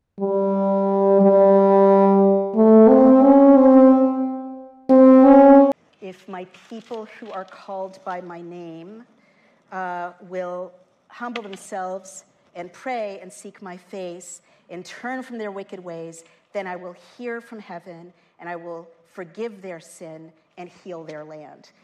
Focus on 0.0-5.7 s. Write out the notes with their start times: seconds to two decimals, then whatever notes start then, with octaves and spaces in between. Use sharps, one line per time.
0.20 G3
1.21 G3
2.55 A3
2.89 C4
3.23 C#4
3.56 C4
4.90 C4
5.24 C#4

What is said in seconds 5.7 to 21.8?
if my people who are called by my name uh, will humble themselves and pray and seek my face and turn from their wicked ways, then I will hear from heaven and I will forgive their sin and heal their land.